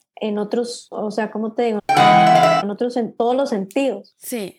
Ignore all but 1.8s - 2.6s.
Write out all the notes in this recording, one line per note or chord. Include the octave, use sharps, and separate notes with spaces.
G5
E3 G#3 B3 F#5
E5
F5
E5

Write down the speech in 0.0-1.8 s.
en otros, o sea, ¿cómo te digo?